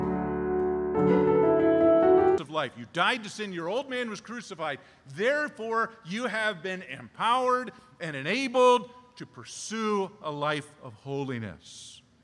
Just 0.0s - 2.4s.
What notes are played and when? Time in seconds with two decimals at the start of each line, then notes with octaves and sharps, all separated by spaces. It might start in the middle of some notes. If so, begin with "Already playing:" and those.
Already playing: D2 D3 F#3 F#4
0.94 F#2 D3 F#3 A4
1.10 B4
1.27 A4
1.43 E4
1.59 E4
1.81 E4
2.03 F#4
2.18 G4